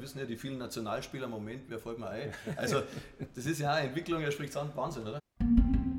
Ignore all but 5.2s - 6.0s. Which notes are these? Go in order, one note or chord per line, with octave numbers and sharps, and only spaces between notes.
A#3
C4
C4